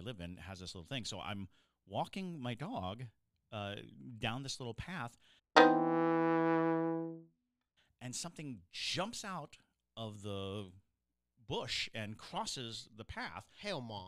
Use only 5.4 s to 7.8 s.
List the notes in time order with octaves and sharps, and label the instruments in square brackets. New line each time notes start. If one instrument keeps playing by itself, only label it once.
[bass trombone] E3 [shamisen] B3 C4 D#4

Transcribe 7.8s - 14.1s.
and something jumps out of the bush and crosses the path, Hail mom.